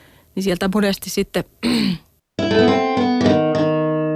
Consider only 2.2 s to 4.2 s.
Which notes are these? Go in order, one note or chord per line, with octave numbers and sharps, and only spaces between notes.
E4
A3
B3
C4
B3
E3
D#3
D#3